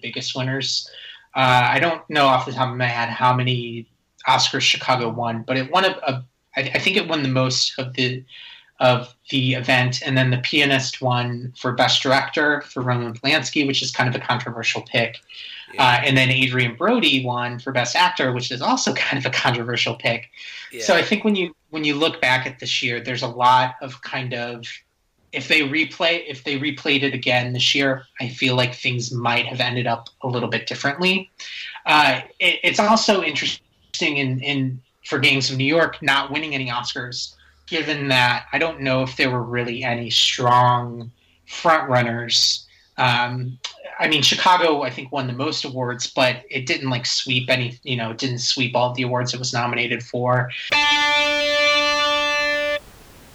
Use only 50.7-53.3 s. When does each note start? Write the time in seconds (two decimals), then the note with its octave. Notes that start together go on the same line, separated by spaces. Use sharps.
50.73 D5 A5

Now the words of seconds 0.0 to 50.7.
biggest winners. Uh, I don't know off the top of my head how many Oscars Chicago won, but it won a, a I, I think it won the most of the of the event, and then the pianist won for best director for Roman Polanski, which is kind of a controversial pick, yeah. uh, and then Adrien Brody won for best actor, which is also kind of a controversial pick. Yeah. So I think when you when you look back at this year, there's a lot of kind of if they replay if they replayed it again this year, I feel like things might have ended up a little bit differently. Uh, it, it's also interesting in in for Gangs of New York not winning any Oscars, given that I don't know if there were really any strong front runners. Um, I mean, Chicago, I think, won the most awards, but it didn't like sweep any, you know, it didn't sweep all the awards it was nominated for.